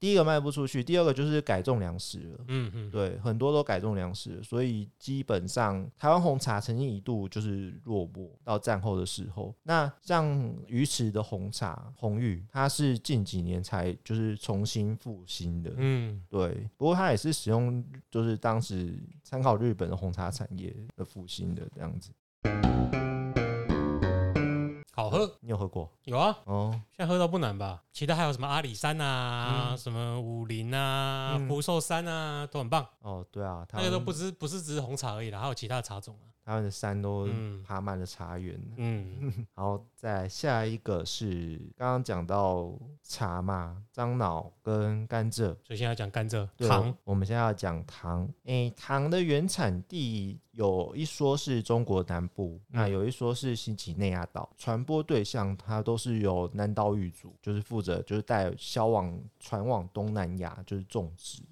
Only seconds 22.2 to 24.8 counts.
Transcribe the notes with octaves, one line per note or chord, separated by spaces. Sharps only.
G#2
B1
C3
A#2
D2
F#2
D3